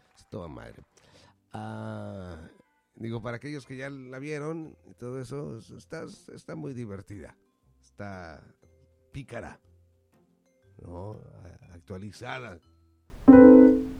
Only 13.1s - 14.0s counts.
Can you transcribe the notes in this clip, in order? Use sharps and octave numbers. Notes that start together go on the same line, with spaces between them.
C4 D#4 A4 B4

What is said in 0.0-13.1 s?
Es toda madre. Ah, digo, para aquellos que ya la vieron y todo eso, está, está muy divertida. Está pícara. ¿No? Actualizada.